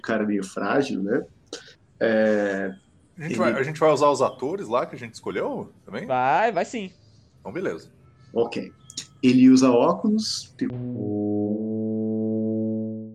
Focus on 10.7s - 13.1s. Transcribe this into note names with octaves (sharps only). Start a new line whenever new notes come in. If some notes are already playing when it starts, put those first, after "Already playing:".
Already playing: B2
G#2
A2